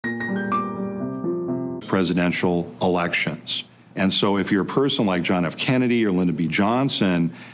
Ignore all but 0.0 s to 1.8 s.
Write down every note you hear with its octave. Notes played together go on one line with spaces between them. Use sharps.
A#2 A#6
A#6
G3
G6
A#2 D6
G3
C3
F3
C3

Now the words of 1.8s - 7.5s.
presidential elections. And so, if you're a person like John F. Kennedy or Lyndon B. Johnson,